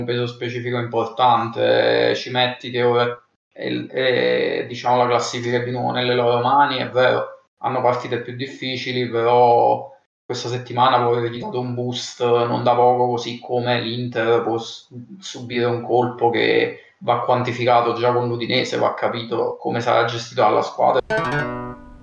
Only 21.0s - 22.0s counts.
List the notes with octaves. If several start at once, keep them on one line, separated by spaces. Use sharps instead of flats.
A3
E3
B2
D3
B2